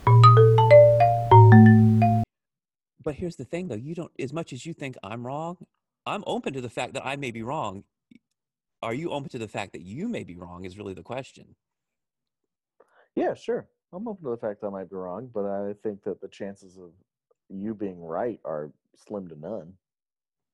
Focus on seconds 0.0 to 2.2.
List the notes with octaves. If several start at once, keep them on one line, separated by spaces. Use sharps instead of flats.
A#2
D#6
A4
A5
D5
F5
A2
A3
A6
F5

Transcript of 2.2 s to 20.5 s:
But here's the thing, though: you don't as much as you think I'm wrong. I'm open to the fact that I may be wrong are you open to the fact that you may be wrong is really the question yeah sure i'm open to the fact that i might be wrong but i think that the chances of you being right are slim to none